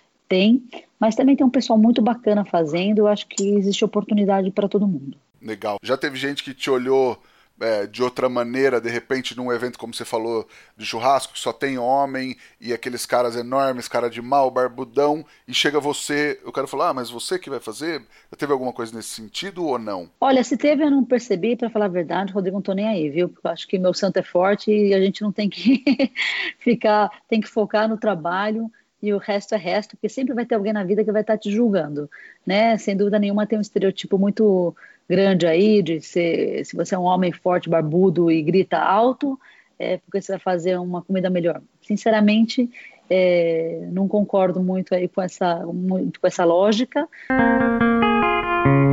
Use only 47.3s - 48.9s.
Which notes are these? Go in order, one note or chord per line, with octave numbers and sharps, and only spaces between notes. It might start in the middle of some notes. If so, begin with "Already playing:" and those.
Already playing: C4
A#3
A#3
A#3
G#4
F4
F4
C#3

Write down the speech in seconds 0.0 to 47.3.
tem, mas também tem um pessoal muito bacana fazendo, eu acho que existe oportunidade para todo mundo. Legal. Já teve gente que te olhou é, de outra maneira, de repente, num evento, como você falou, de churrasco, que só tem homem e aqueles caras enormes, cara de mal, barbudão, e chega você, eu quero falar, ah, mas você que vai fazer? Teve alguma coisa nesse sentido ou não? Olha, se teve, eu não percebi, para falar a verdade, Rodrigo, não tô nem aí, viu? Porque eu acho que meu santo é forte e a gente não tem que ficar, tem que focar no trabalho e o resto é resto, porque sempre vai ter alguém na vida que vai estar tá te julgando, né? Sem dúvida nenhuma tem um estereotipo muito grande aí, de ser, se você é um homem forte, barbudo e grita alto, é porque você vai fazer uma comida melhor. Sinceramente, é, não concordo muito aí com essa, muito com essa lógica.